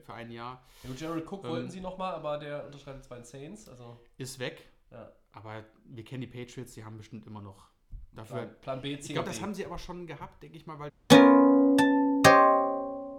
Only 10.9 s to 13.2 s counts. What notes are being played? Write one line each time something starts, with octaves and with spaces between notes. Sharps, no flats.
B3 C#4 F4 A#4
A5
G4 C5 C#5 D#5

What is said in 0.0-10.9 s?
für ein Jahr. Ja, Jared Cook Ähm, wollten sie nochmal, aber der unterschreitet jetzt bei den Saints. Also, Ist weg, ja. Aber wir kennen die Patriots, die haben bestimmt immer noch dafür. Plan, B, C Ich glaube, das haben sie aber schon gehabt, denke ich mal, weil